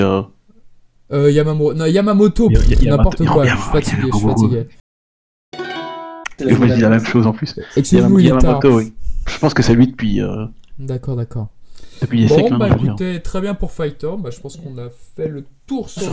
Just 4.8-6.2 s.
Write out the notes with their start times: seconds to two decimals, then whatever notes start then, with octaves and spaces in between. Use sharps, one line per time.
5.53 F#5
5.59 F#4
5.64 G5
5.70 F#5
5.76 E4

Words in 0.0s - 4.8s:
euh, Euh, Yamamuro, non, Yamamoto, n'importe quoi, je suis Yamamoto- fatigué, je suis fatigué.